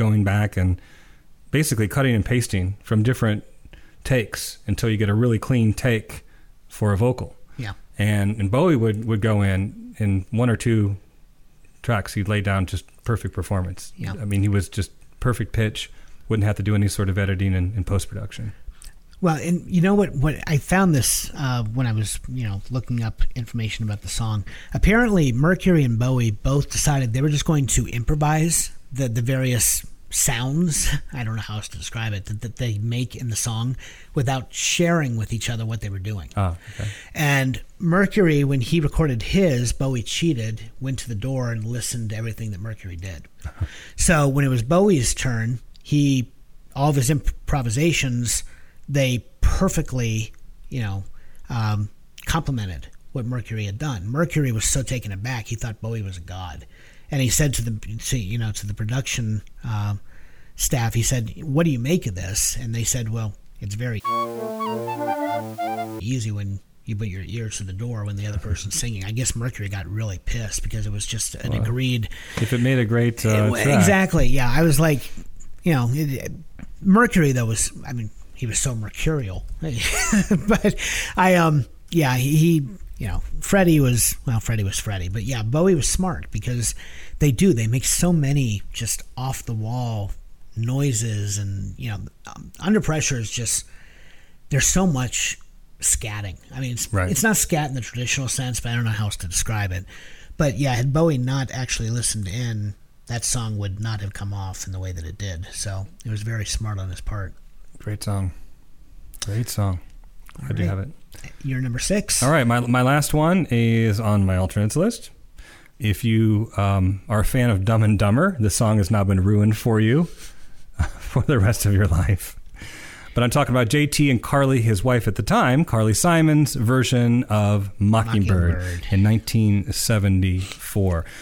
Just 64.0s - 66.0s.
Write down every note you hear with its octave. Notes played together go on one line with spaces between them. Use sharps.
A#2 C#6
A3
C#6
A#2 A#5
A5
D4
G5
E5
A2 F5
A2 F5
G5
F5